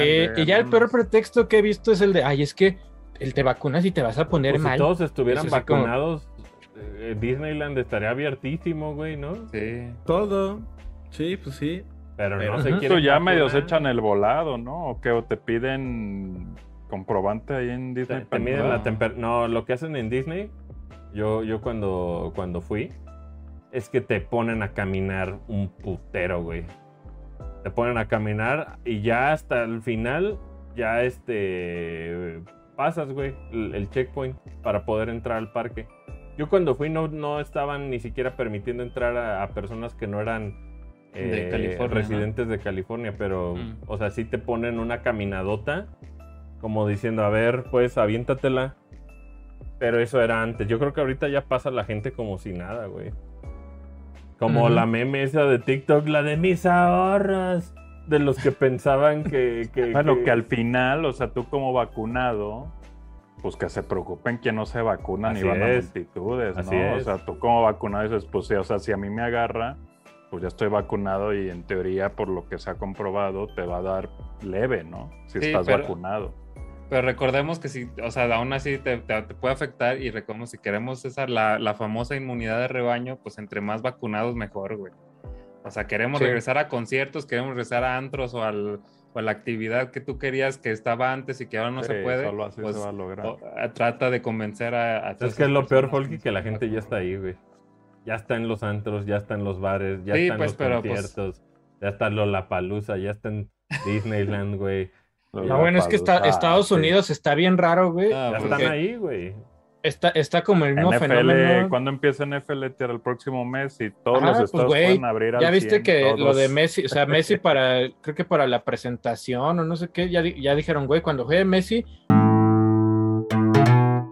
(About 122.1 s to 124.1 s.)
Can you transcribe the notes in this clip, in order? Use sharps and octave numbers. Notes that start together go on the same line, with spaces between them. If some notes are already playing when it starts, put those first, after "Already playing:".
Already playing: A2 E3 G#3 C#4
A2
C#3
B2